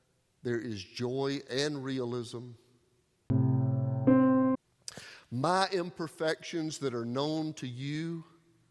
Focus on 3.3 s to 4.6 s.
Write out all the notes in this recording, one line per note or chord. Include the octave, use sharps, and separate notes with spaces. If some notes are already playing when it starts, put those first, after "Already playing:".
Already playing: A2 C3
C4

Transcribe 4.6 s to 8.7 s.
my imperfections that are known to you